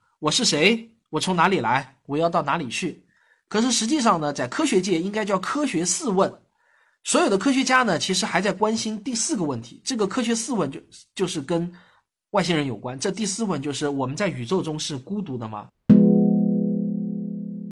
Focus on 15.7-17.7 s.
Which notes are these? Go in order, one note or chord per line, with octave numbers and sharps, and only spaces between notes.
F3 G#3 B3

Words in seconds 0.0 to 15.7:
我是谁？我从哪里来？我要到哪里去？可是实际上呢，在科学界应该叫科学四问。所有的科学家呢，其实还在关心第四个问题。这个科学四问就就是跟外星人有关。这第四问就是我们在宇宙中是孤独的吗？